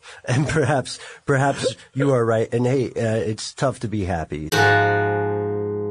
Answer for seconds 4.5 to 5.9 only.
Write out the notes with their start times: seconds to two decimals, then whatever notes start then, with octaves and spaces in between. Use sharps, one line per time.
4.52 G#2 F3 F#4